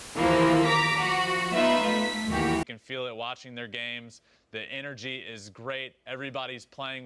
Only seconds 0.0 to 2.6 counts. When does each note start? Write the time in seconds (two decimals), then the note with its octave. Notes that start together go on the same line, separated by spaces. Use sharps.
0.17 D#2 E3 F3 A#3
0.66 A#5 D6 B6
0.99 F3 F#4
1.53 B3 D#4 F4 B4 E5
1.85 A3 B6
2.30 D#2 E3 A#3 F#4 G4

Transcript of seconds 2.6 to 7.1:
can feel it watching their games. The energy is great. Everybody's playing